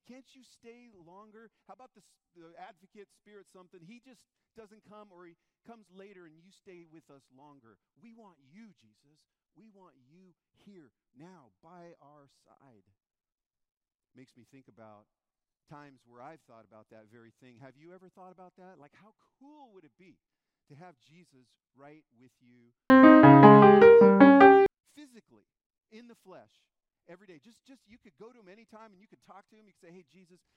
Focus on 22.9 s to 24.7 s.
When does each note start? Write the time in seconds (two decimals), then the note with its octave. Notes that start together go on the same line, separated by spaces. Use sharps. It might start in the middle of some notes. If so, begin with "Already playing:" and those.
Already playing: C4
23.03 D#4
23.23 C#3
23.43 G#3
23.62 G4
23.81 A#4
24.01 G3
24.20 C#4
24.40 G4